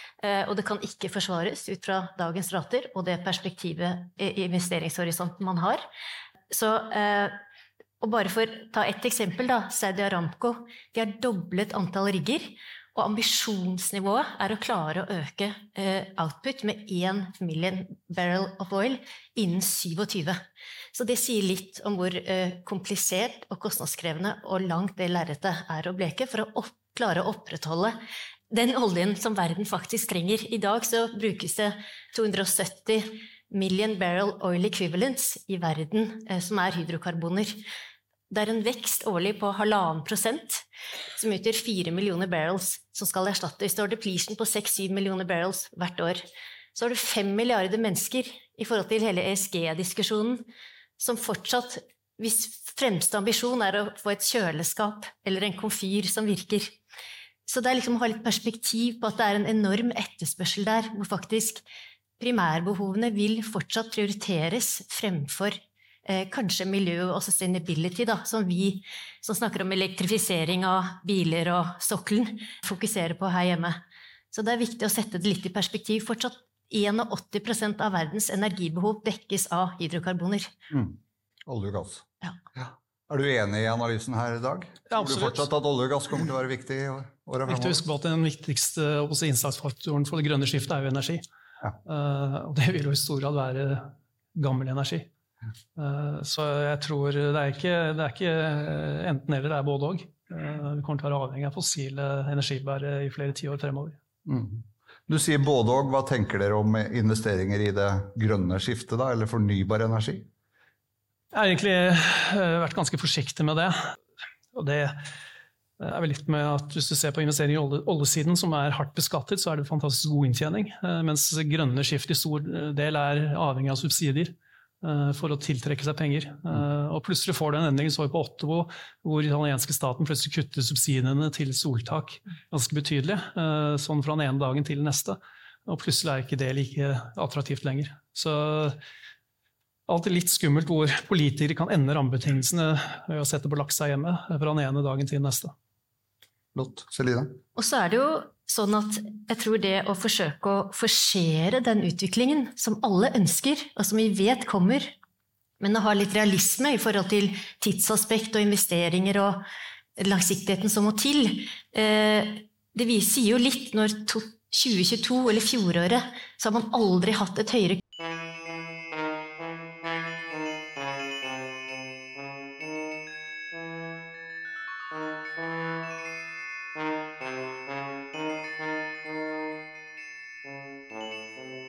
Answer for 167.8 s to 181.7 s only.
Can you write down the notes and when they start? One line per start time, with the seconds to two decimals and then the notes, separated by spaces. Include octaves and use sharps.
167.93 F#7
168.00 E3 C#7 E7
168.11 D#7 F#7
168.22 C#7 E7
168.34 C#7 E7
168.46 E3 C7 D#7
168.92 D#3
169.39 E3
169.84 E3 A6 C#7
169.96 C7 D#7
170.07 D#7 F#7
170.19 C7 D#7
170.30 D#3 C#7 E7
170.40 E7
170.46 D#7 F#7
170.76 C#3 D#7 F#7
170.88 C#7 E7
170.99 D#7 F#7
171.11 D#7 F#7
171.22 C3 C#7 E7
171.68 C3 C#7 E7
172.15 C#3
172.60 D#3 C#7 E7
172.75 C#7 E7
172.91 C#7 E7
173.07 G#6
173.53 E3
174.14 A6
174.30 A6
174.45 F#6
174.56 E6
174.68 C#6
174.80 D#6
174.91 D#3 F#6
175.02 A6
175.25 A6 C#7
175.37 E3
175.83 E7
175.91 D#7
175.98 C#7
176.05 C7 D#7
176.76 D#3
177.21 C3 C#7 E7
177.67 C#3
178.14 D#3 D#7 F#7
178.29 C7 D#7
178.44 A6 C#7
178.59 D#3
178.95 A6
179.05 D#3 C7
179.52 C7
179.75 C7 D#7
179.87 D#7
179.97 C#7 E7
180.44 C#3
180.90 A2 E7
181.01 F#7
181.11 C#7 E7
181.36 C3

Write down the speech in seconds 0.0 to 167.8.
og det kan ikke forsvares ut fra dagens rater og det perspektivet i investeringshorisonten man har. Så og bare for å ta ett eksempel, da, Saudi Aramco de har doblet antall rigger. Og ambisjonsnivået er å klare å øke eh, output med 1 million barrel of oil innen 27. Så det sier litt om hvor eh, komplisert og kostnadskrevende og langt det lerretet er å bleke for å klare å opprettholde den oljen som verden faktisk trenger. I dag så brukes det 270 million barrel oil equivalents i verden eh, som er hydrokarboner. Det er en vekst årlig på halvannen prosent, som utgjør fire millioner barrels som skal erstattes. Det har depletion på seks-syv millioner barrels hvert år. Så har du fem milliarder mennesker i forhold til hele ESG-diskusjonen, som fortsatt, hvis fremste ambisjon er å få et kjøleskap eller en komfyr som virker. Så det er liksom å ha litt perspektiv på at det er en enorm etterspørsel der, hvor faktisk primærbehovene vil fortsatt prioriteres fremfor eh, kanskje miljø og sustainability, da, som vi som snakker om elektrifisering av biler og sokkelen, fokuserer på her hjemme. Så det er viktig å sette det litt i perspektiv. Fortsatt 81% av verdens energibehov dekkes av hydrokarboner. Mm. Olje og gass. Ja. Er du enig i analysen her i dag? Ja, Tror du fortsatt at olje og gass kommer til å være viktig i år- åra Viktig å huske på at Den viktigste innsatsfaktoren for det grønne skiftet er jo energi. Ja. Uh, og det vil jo i stor grad være gammel energi. Eh, så jeg tror det er ikke, det er ikke enten-eller, det er både òg. vi kommer til å være avhengig av fossile energibærere i flere tiår fremover. Mm. Du sier både og. Hva tenker dere om investeringer i det grønne skiftet, da, eller fornybar energi? Jeg har egentlig eh, vært ganske forsiktig med det. Og det er vel litt med at Hvis du ser på investeringer i oljesiden, som er hardt beskattet, så er det fantastisk god inntjening. eh, Mens grønne skift i stor del er avhengig av subsidier eh, for å tiltrekke seg penger. Eh, Og plutselig får du en endring så vi på Ottobo, hvor italienske staten plutselig kutter subsidiene til soltak ganske betydelig. eh, Sånn fra den ene dagen til den neste. Og plutselig er ikke det like attraktivt lenger. Så alltid litt skummelt hvor politikere kan ende rammebetingelsene ved å sette på laks her hjemme fra den ene dagen til den neste. Flott. Selina? Og så er det jo sånn at jeg tror det å forsøke å forsere den utviklingen som alle ønsker, og som vi vet kommer, men å ha litt realisme i forhold til tidsaspekt og investeringer og langsiktigheten som må til, eh, det viser jo litt når 2022 eller fjoråret så har man aldri hatt et høyere